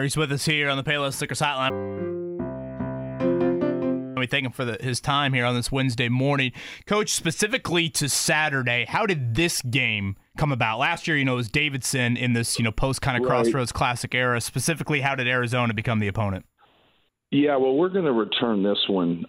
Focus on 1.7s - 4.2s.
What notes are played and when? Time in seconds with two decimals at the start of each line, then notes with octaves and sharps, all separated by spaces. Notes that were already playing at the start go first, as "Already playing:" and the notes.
Already playing: G2 G4 C5
1.97 F3
2.39 C2
2.80 C2
3.20 F3 C4
3.40 C4 F4
3.61 C3 D4
3.82 C4